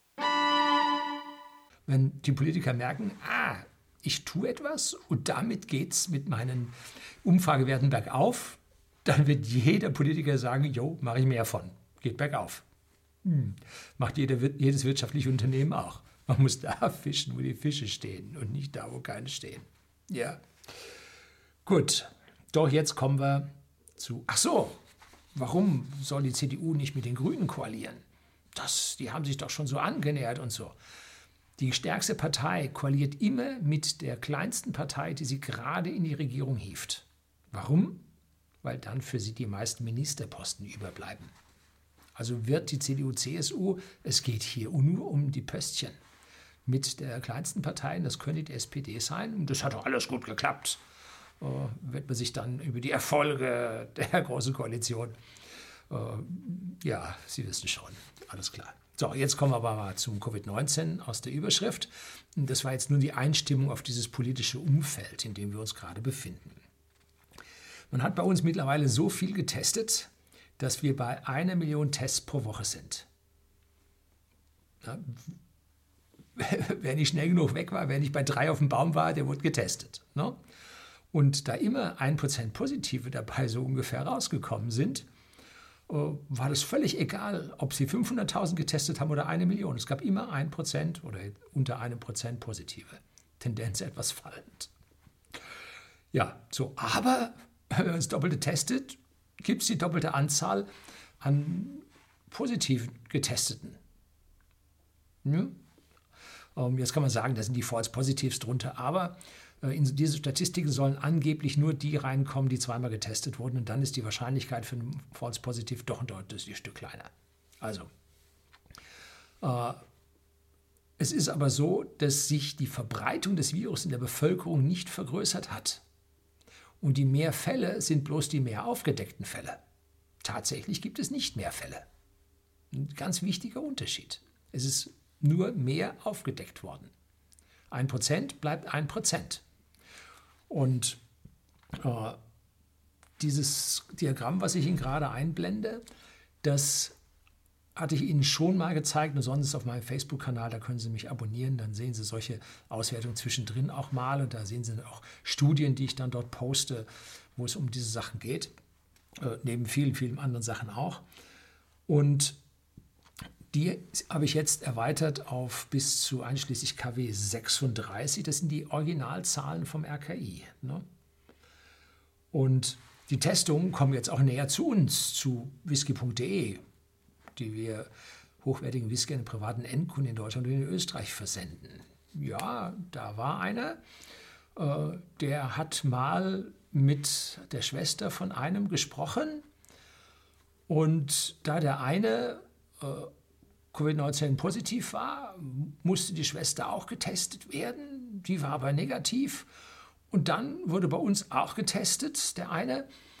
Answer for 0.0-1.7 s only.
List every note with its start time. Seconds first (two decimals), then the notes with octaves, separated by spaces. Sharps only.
0.19 D4 B5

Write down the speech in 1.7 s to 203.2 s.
wenn die Politiker merken, ah, ich tue etwas und damit geht es mit meinen Umfragewerten bergauf, dann wird jeder Politiker sagen, jo, mache ich mehr von, geht bergauf. Hm. Macht jeder, jedes wirtschaftliche Unternehmen auch. Man muss da fischen, wo die Fische stehen und nicht da, wo keine stehen. Ja. Gut, doch jetzt kommen wir zu, ach so, warum soll die CDU nicht mit den Grünen koalieren? Das, die haben sich doch schon so angenähert und so. Die stärkste Partei koaliert immer mit der kleinsten Partei, die sie gerade in die Regierung hieft. Warum? Weil dann für sie die meisten Ministerposten überbleiben. Also wird die CDU-CSU, es geht hier nur um die Pöstchen, mit der kleinsten Partei, das könnte die SPD sein, und das hat auch alles gut geklappt, äh, wird man sich dann über die Erfolge der Großen Koalition, äh, ja, Sie wissen schon, alles klar. So, jetzt kommen wir aber mal zum Covid-19 aus der Überschrift. Das war jetzt nur die Einstimmung auf dieses politische Umfeld, in dem wir uns gerade befinden. Man hat bei uns mittlerweile so viel getestet, dass wir bei einer Million Tests pro Woche sind. Ja, wer nicht schnell genug weg war, wer nicht bei drei auf dem Baum war, der wurde getestet. Ne? Und da immer ein Prozent Positive dabei so ungefähr rausgekommen sind, war das völlig egal, ob sie 500.000 getestet haben oder eine Million. Es gab immer ein Prozent oder unter einem Prozent positive. Tendenz etwas fallend. Ja, so, aber wenn man das Doppelte testet, gibt es die doppelte Anzahl an positiv Getesteten. Hm? Jetzt kann man sagen, da sind die False Positives drunter, aber äh, in diese Statistiken sollen angeblich nur die reinkommen, die zweimal getestet wurden. Und dann ist die Wahrscheinlichkeit für ein False Positiv doch ein deutliches Stück kleiner. Also, Äh, es ist aber so, dass sich die Verbreitung des Virus in der Bevölkerung nicht vergrößert hat. Und die mehr Fälle sind bloß die mehr aufgedeckten Fälle. Tatsächlich gibt es nicht mehr Fälle. Ein ganz wichtiger Unterschied. Es ist nur mehr aufgedeckt worden. Ein Prozent bleibt ein Prozent. Und äh, dieses Diagramm, was ich Ihnen gerade einblende, das hatte ich Ihnen schon mal gezeigt und sonst auf meinem Facebook-Kanal, da können Sie mich abonnieren, dann sehen Sie solche Auswertungen zwischendrin auch mal und da sehen Sie auch Studien, die ich dann dort poste, wo es um diese Sachen geht, äh, neben vielen, vielen anderen Sachen auch. Und die habe ich jetzt erweitert auf bis zu einschließlich KW 36, das sind die Originalzahlen vom RKI. Ne? Und die Testungen kommen jetzt auch näher zu uns, zu whisky.de die wir hochwertigen Whisky an privaten Endkunden in Deutschland und in Österreich versenden. Ja, da war einer, äh, der hat mal mit der Schwester von einem gesprochen und da der eine äh, Covid-19 positiv war, musste die Schwester auch getestet werden. Die war aber negativ. Und dann wurde bei uns auch getestet, der eine,